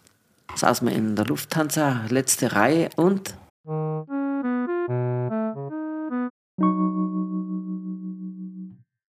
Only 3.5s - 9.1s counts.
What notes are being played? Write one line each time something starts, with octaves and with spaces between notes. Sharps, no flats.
D#3
C#4
B3
F4
B2
A3
C#3
D#4
B3
F#3 D#4 C#6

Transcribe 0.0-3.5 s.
Saß mir in der Lufthansa, letzte Reihe und